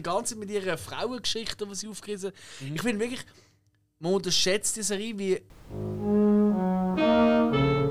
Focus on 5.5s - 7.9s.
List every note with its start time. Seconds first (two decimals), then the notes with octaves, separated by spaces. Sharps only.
5.68 G#1
6.00 G#3
6.53 F#3
6.97 A#3 D#4
7.53 A#1 C#3 A4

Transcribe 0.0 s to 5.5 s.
ganze Zeit mit ihrer Frauengeschichte, die sie aufgerissen. Mhm. Ich finde wirklich, man unterschätzt die Serie, wie